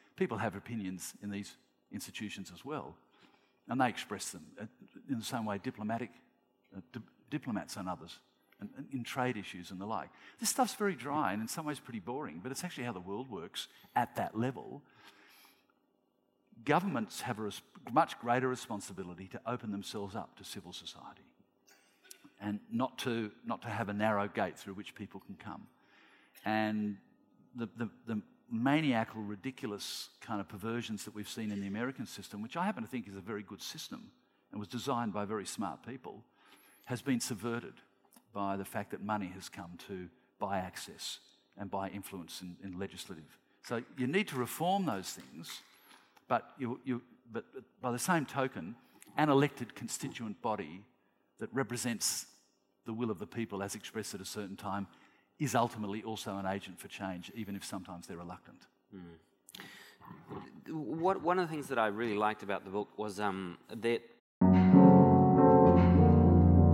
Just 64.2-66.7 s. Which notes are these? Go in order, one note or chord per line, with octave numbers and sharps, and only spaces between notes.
F#2
C#3 F#3 A3 C4
F#2
C#3 F#3 A3 C4
F2
D3 G3 A#3
F2
D3 G3